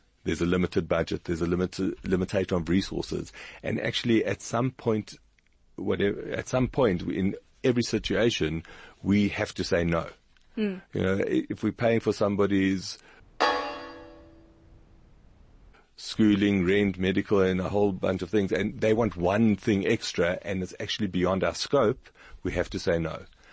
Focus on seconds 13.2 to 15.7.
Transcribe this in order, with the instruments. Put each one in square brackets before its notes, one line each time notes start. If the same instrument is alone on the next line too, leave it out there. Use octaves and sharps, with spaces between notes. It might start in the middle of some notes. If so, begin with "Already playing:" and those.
[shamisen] E3 C#4 D4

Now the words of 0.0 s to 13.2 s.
There's a limited budget. There's a limited limitation of resources, and actually at some point, whatever, at some point in every situation, we have to say no. You know, if we're paying for somebody's